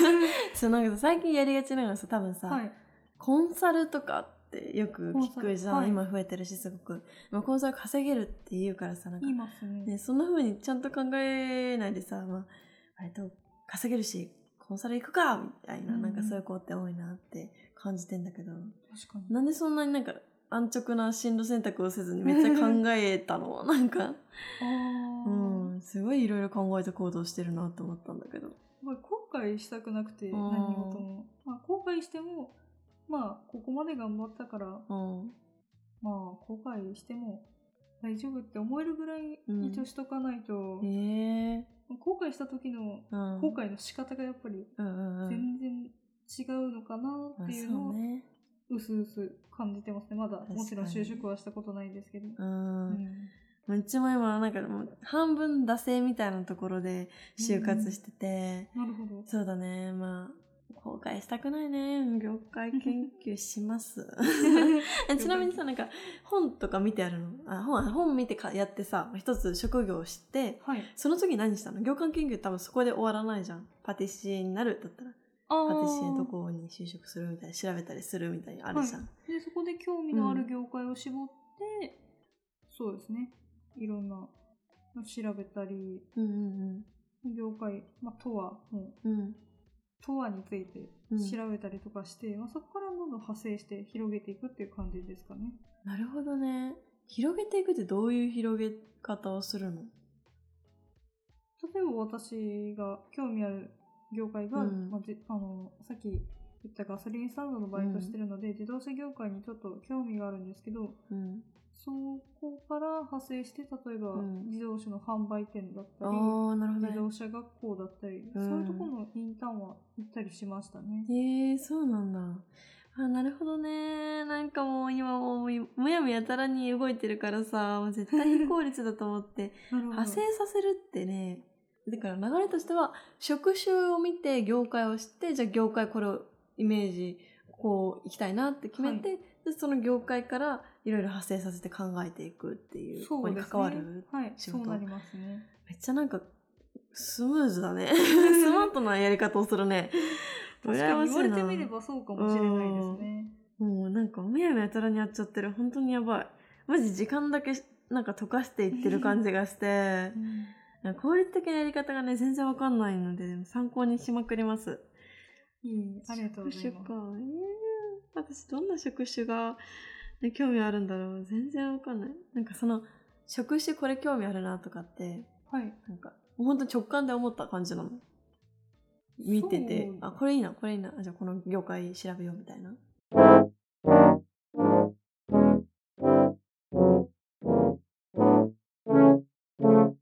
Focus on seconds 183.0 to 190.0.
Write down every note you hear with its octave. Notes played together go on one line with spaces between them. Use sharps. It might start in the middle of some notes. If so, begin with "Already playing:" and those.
G#2 E3 A3 C4 E4
F#2 D#3 F#3 A#3 D4
G#2 F3 A#3 D4
E2 B2 G#3 C#4
G2 D3 G3 C4 E4
F2 C#3 F#3 B3
F2 C#3 E3 G3 A#3
A2 F#3 B3 D4
C#3 E3 A3 C#4
C#3 F3 A3